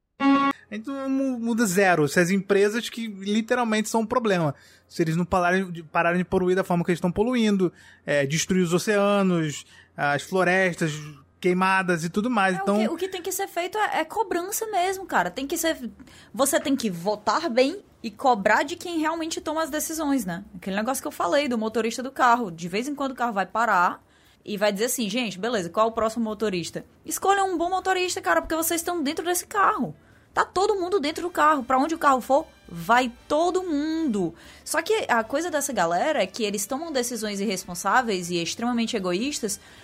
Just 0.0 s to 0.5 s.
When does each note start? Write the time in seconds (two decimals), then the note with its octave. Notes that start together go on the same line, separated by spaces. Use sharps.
0.20 C#4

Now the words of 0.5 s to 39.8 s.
A gente muda zero. Se as empresas que literalmente são um problema. Se eles não pararem de, pararem de poluir da forma que eles estão poluindo, é, destruir os oceanos, as florestas queimadas e tudo mais. É, então. o, que, o que tem que ser feito é, é cobrança mesmo, cara. Tem que ser. Você tem que votar bem e cobrar de quem realmente toma as decisões, né? Aquele negócio que eu falei do motorista do carro. De vez em quando o carro vai parar e vai dizer assim, gente, beleza, qual o próximo motorista? Escolha um bom motorista, cara, porque vocês estão dentro desse carro. Tá todo mundo dentro do carro. Pra onde o carro for, vai todo mundo. Só que a coisa dessa galera é que eles tomam decisões irresponsáveis e extremamente egoístas,